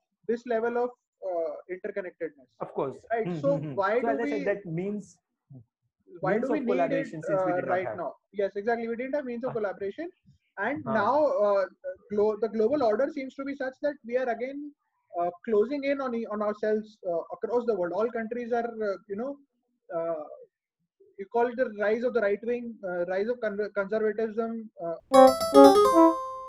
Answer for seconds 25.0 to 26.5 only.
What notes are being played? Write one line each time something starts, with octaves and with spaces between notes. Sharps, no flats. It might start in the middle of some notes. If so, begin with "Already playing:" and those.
C4 C#5
E5
E5
C#4 G#4
G4
G#4
C5
E4